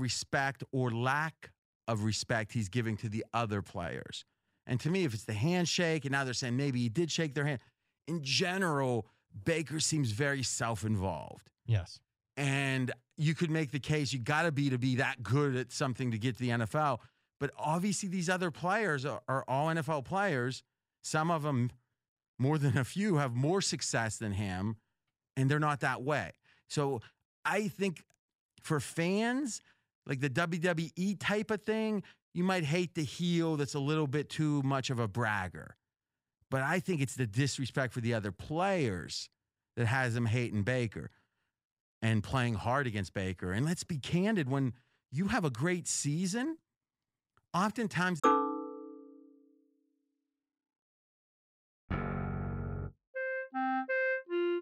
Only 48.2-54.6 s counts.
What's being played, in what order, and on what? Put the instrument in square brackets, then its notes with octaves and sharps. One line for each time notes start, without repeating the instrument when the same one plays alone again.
[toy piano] C#4 D#4 A4 B4 D6 E6
[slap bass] F#1 D#2
[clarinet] C5
C4
C5
F4